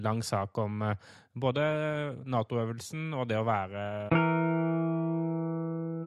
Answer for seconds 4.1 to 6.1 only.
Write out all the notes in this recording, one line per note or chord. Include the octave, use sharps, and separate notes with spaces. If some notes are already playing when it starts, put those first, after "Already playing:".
E3 A#4